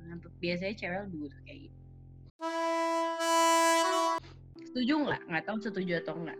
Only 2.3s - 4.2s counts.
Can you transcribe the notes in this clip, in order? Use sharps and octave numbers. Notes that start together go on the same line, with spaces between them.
E4
E4
F#4
E4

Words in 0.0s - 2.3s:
Nah, biasanya cewek lebih butuh kayak gitu.